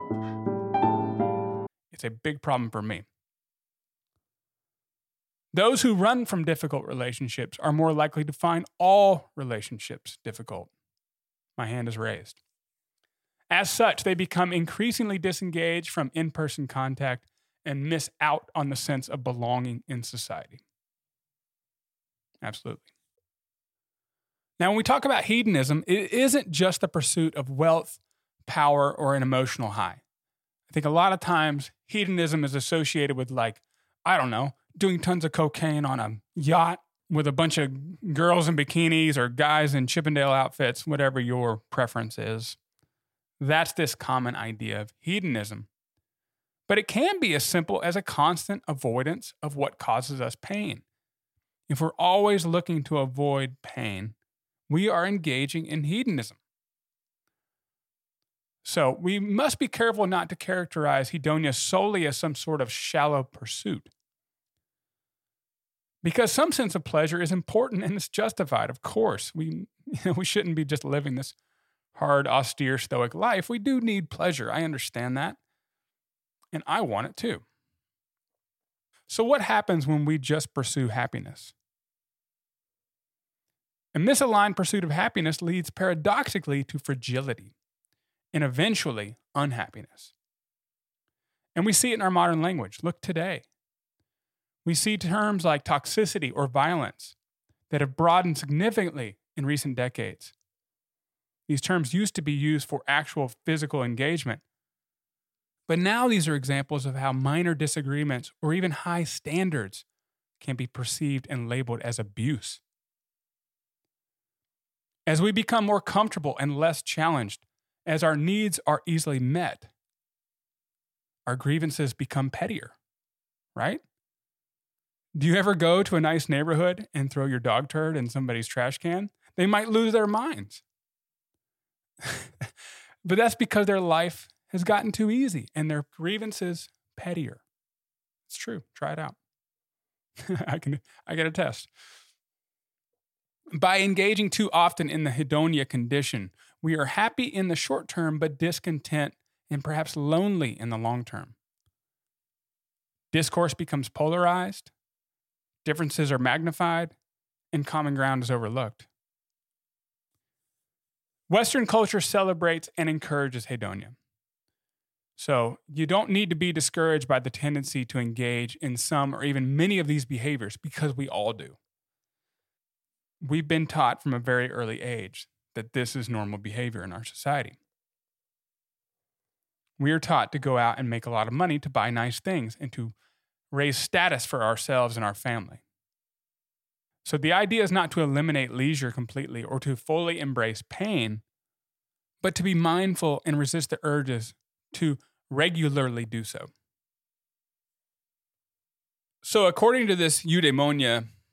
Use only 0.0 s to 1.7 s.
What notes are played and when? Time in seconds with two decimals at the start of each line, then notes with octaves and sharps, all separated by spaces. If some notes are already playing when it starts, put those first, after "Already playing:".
Already playing: B5
0.10 A2
0.46 G3
0.74 G5
0.82 A2 A5
1.20 G3 F5